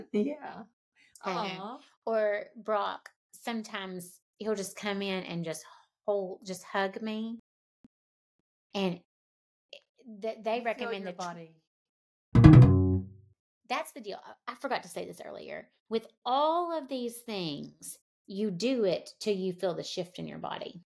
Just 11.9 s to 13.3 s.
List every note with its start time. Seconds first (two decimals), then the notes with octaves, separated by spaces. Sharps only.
12.35 A#2
12.44 D#3
12.53 B2
12.62 F#2